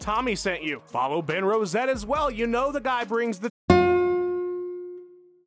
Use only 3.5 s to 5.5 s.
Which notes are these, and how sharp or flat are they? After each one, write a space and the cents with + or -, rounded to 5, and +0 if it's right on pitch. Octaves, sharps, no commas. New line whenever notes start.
F4 +40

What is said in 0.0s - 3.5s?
Tommy sent you. Follow Ben Rosette as well. You know the guy brings the